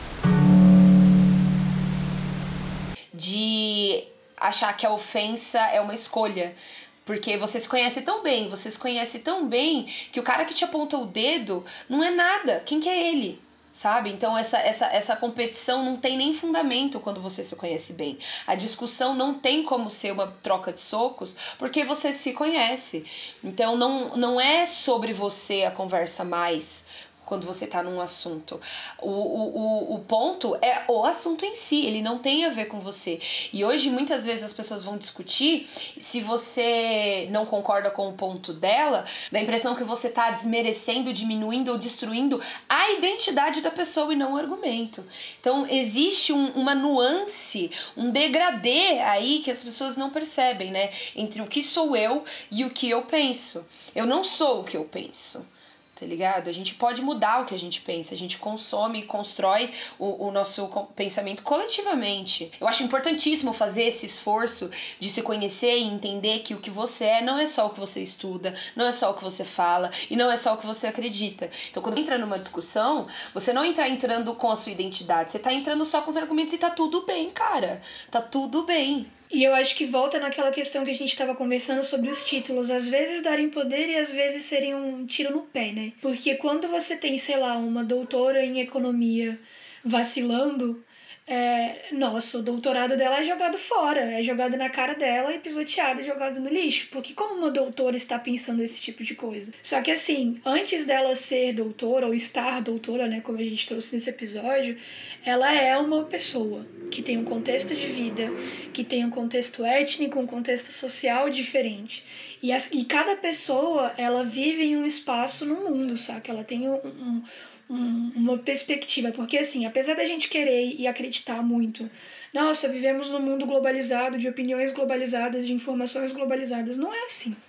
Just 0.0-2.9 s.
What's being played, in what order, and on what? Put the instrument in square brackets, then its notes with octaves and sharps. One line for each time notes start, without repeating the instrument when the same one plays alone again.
[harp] D3 F#3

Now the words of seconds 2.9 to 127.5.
de achar que a ofensa é uma escolha. Porque você se conhece tão bem, você se conhece tão bem que o cara que te apontou o dedo não é nada. Quem que é ele? Sabe? Então essa, essa, essa competição não tem nem fundamento quando você se conhece bem. A discussão não tem como ser uma troca de socos porque você se conhece. Então não, não é sobre você a conversa mais quando você está num assunto. O, o, o ponto é o assunto em si, ele não tem a ver com você. E hoje muitas vezes as pessoas vão discutir, se você não concorda com o ponto dela, dá a impressão que você está desmerecendo, diminuindo ou destruindo a identidade da pessoa e não o argumento. Então existe um, uma nuance, um degradê aí que as pessoas não percebem, né? Entre o que sou eu e o que eu penso. Eu não sou o que eu penso tá ligado? A gente pode mudar o que a gente pensa, a gente consome e constrói o, o nosso pensamento coletivamente. Eu acho importantíssimo fazer esse esforço de se conhecer e entender que o que você é não é só o que você estuda, não é só o que você fala e não é só o que você acredita. Então, quando entra numa discussão, você não entra entrando com a sua identidade, você tá entrando só com os argumentos e tá tudo bem, cara. Tá tudo bem. E eu acho que volta naquela questão que a gente estava conversando sobre os títulos, às vezes darem poder e às vezes serem um tiro no pé, né? Porque quando você tem, sei lá, uma doutora em economia vacilando, é, nossa, o doutorado dela é jogado fora, é jogado na cara dela e pisoteado jogado no lixo. Porque como uma doutora está pensando esse tipo de coisa? Só que assim, antes dela ser doutora ou estar doutora, né, como a gente trouxe nesse episódio, ela é uma pessoa que tem um contexto de vida, que tem um contexto étnico, um contexto social diferente. E, as, e cada pessoa, ela vive em um espaço no mundo, saca? Ela tem um, um um, uma perspectiva, porque assim, apesar da gente querer e acreditar muito nossa, vivemos num mundo globalizado, de opiniões globalizadas, de informações globalizadas. Não é assim.